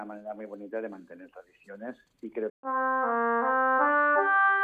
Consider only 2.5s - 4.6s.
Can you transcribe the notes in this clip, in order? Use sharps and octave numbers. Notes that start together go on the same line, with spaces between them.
C4
A#3
C4
D4
G4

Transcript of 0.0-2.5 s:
manera muy bonita de mantener tradiciones y creo